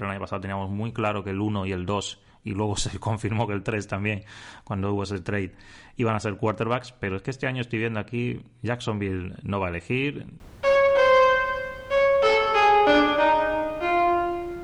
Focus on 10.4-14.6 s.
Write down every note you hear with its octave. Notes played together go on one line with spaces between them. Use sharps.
C#5
C5
C#5
A4
G#4
D4
D#4
F4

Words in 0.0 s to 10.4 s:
El año pasado teníamos muy claro que el 1 y el 2, y luego se confirmó que el 3 también, cuando hubo ese trade, iban a ser quarterbacks. Pero es que este año estoy viendo aquí, Jacksonville no va a elegir.